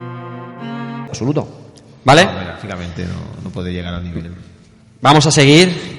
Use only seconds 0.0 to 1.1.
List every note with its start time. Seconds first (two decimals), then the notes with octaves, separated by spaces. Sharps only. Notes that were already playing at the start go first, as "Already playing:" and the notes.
Already playing: B2 F3
0.58 C#3 A#3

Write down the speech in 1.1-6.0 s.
absoluto. ¿Vale? No, gráficamente no, no puede llegar al nivel. Vamos a seguir,